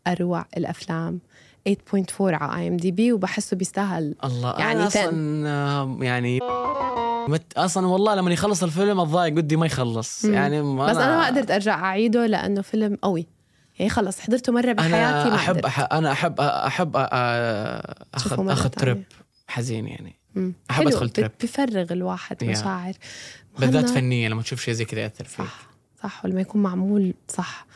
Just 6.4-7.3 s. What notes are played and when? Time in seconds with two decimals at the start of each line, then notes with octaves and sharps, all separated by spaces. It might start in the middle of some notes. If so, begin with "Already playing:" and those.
Already playing: B3
6.48 C#6
6.64 D4 C6
6.74 C#4
6.80 C4 B5
6.90 B3
6.96 A#3 A#5